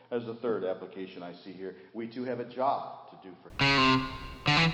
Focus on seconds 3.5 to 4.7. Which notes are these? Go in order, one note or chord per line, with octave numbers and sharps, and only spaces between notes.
C#3
C3
D3
E3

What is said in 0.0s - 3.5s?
As the third application I see here, we too have a job to do for